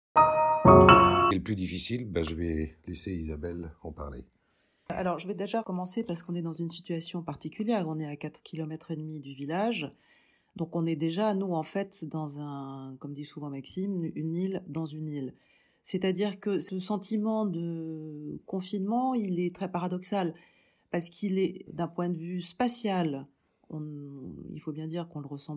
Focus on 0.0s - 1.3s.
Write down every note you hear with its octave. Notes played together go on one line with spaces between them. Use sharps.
D#5 A#5 D#6
C#2 F#2 B2 F#3 C#6 D#6
F4 C#6 E6 E7 F#7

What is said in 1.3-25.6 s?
est le plus difficile, bah, je vais laisser Isabelle en parler. Alors, je vais déjà commencer parce qu'on est dans une situation particulière. On est à 4 km et demi du village. Donc on est déjà, nous, en fait, dans un, comme dit souvent Maxime, une île dans une île. C'est-à-dire que ce sentiment de confinement, il est très paradoxal, parce qu'il est, d'un point de vue spatial, il faut bien dire qu'on le ressent